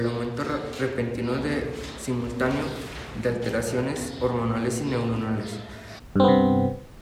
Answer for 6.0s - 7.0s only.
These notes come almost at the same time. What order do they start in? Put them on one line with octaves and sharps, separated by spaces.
G2 C4 B3 C3